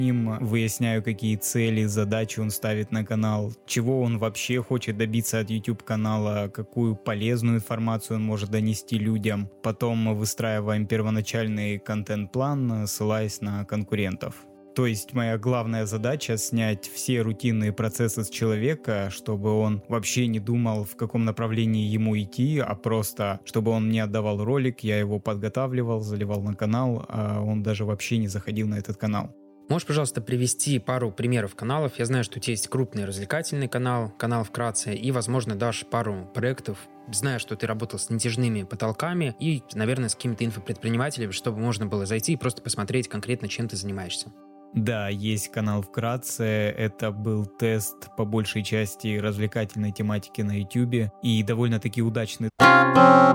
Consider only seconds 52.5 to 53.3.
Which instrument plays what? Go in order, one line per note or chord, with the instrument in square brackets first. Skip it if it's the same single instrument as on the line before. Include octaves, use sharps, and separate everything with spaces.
[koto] C3 C#4 F4 [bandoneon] F5
[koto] F3 [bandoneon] C4 C#4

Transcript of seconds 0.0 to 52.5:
ним, выясняю, какие цели, задачи он ставит на канал, чего он вообще хочет добиться от YouTube канала, какую полезную информацию он может донести людям. Потом выстраиваем первоначальный контент-план, ссылаясь на конкурентов. То есть моя главная задача снять все рутинные процессы с человека, чтобы он вообще не думал, в каком направлении ему идти, а просто, чтобы он не отдавал ролик, я его подготавливал, заливал на канал, а он даже вообще не заходил на этот канал. Можешь, пожалуйста, привести пару примеров каналов? Я знаю, что у тебя есть крупный развлекательный канал, канал вкратце, и, возможно, дашь пару проектов, Знаю, что ты работал с натяжными потолками и, наверное, с какими-то инфопредпринимателями, чтобы можно было зайти и просто посмотреть конкретно, чем ты занимаешься. Да, есть канал вкратце. Это был тест по большей части развлекательной тематики на YouTube. И довольно-таки удачный